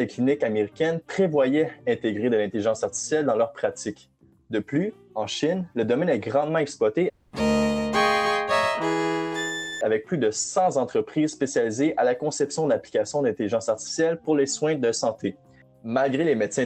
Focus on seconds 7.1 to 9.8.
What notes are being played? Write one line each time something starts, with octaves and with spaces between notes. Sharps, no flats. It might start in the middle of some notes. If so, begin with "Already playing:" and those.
D2 A#4 D#5
G#4 D#5 F5 G5 C6 C#6
C#5 D#5 E5 A#5
E3 G#4
A6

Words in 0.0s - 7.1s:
des cliniques américaines prévoyaient intégrer de l'intelligence artificielle dans leurs pratiques. De plus, en Chine, le domaine est grandement exploité